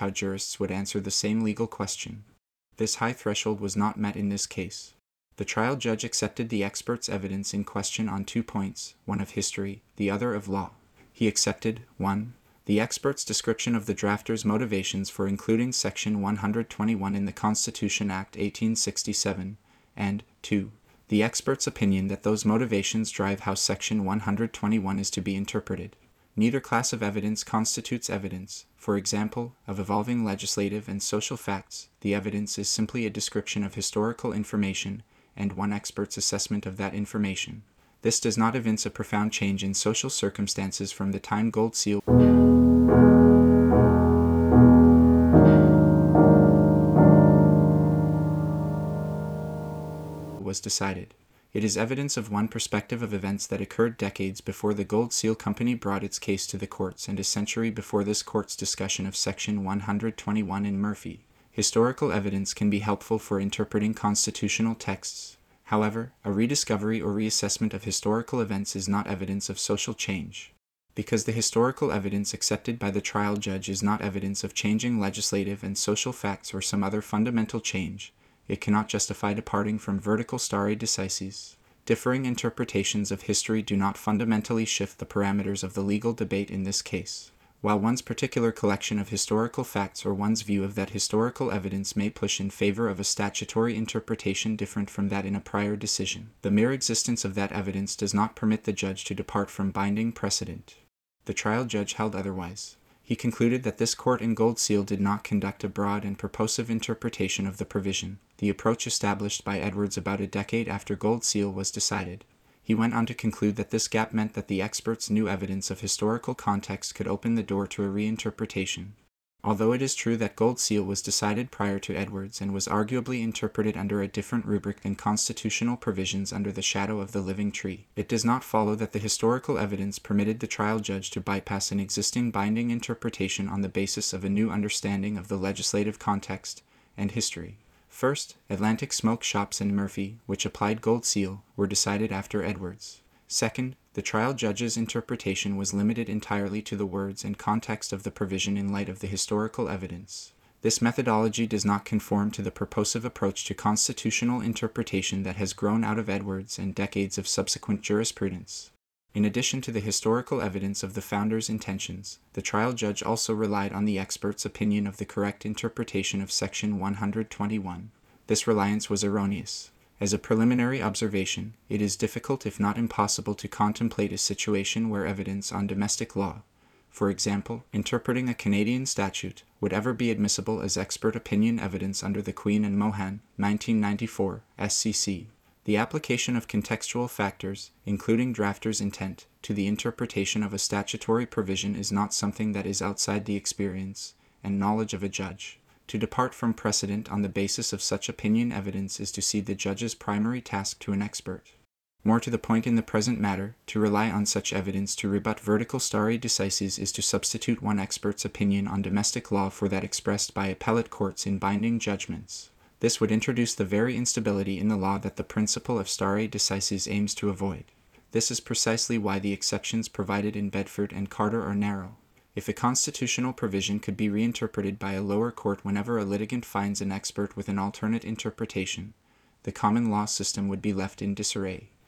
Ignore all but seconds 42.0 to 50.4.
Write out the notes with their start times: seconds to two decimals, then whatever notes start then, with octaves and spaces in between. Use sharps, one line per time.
42.07 E2 B2 G#3 B3
42.88 E2 B2 G#3 B3
43.71 E2 B2 G#3 B3
44.51 E2 B2 G#3 B3
45.33 G#2 D#3 F#3 A#3 D4
46.15 G#2 D#3 F#3 A#3 D4
46.96 G#2 D#3 F#3 A#3 D4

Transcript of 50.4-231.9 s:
was decided. It is evidence of one perspective of events that occurred decades before the Gold Seal Company brought its case to the courts and a century before this court's discussion of Section 121 in Murphy. Historical evidence can be helpful for interpreting constitutional texts. However, a rediscovery or reassessment of historical events is not evidence of social change. Because the historical evidence accepted by the trial judge is not evidence of changing legislative and social facts or some other fundamental change, it cannot justify departing from vertical stare decisis. Differing interpretations of history do not fundamentally shift the parameters of the legal debate in this case. While one's particular collection of historical facts or one's view of that historical evidence may push in favor of a statutory interpretation different from that in a prior decision, the mere existence of that evidence does not permit the judge to depart from binding precedent. The trial judge held otherwise. He concluded that this court in Gold Seal did not conduct a broad and purposive interpretation of the provision, the approach established by Edwards about a decade after Gold Seal was decided. He went on to conclude that this gap meant that the experts' new evidence of historical context could open the door to a reinterpretation, Although it is true that Gold Seal was decided prior to Edwards and was arguably interpreted under a different rubric than constitutional provisions under the shadow of the living tree, it does not follow that the historical evidence permitted the trial judge to bypass an existing binding interpretation on the basis of a new understanding of the legislative context and history. First, Atlantic Smoke Shops and Murphy, which applied Gold Seal, were decided after Edwards. Second, the trial judge's interpretation was limited entirely to the words and context of the provision in light of the historical evidence. This methodology does not conform to the purposive approach to constitutional interpretation that has grown out of Edwards and decades of subsequent jurisprudence. In addition to the historical evidence of the founder's intentions, the trial judge also relied on the expert's opinion of the correct interpretation of Section 121. This reliance was erroneous. As a preliminary observation, it is difficult if not impossible to contemplate a situation where evidence on domestic law, for example, interpreting a Canadian statute, would ever be admissible as expert opinion evidence under the Queen and Mohan, 1994, SCC. The application of contextual factors, including drafter's intent, to the interpretation of a statutory provision is not something that is outside the experience and knowledge of a judge. To depart from precedent on the basis of such opinion evidence is to cede the judge's primary task to an expert. More to the point in the present matter, to rely on such evidence to rebut vertical stare decisis is to substitute one expert's opinion on domestic law for that expressed by appellate courts in binding judgments. This would introduce the very instability in the law that the principle of stare decisis aims to avoid. This is precisely why the exceptions provided in Bedford and Carter are narrow. If a constitutional provision could be reinterpreted by a lower court whenever a litigant finds an expert with an alternate interpretation, the common law system would be left in disarray.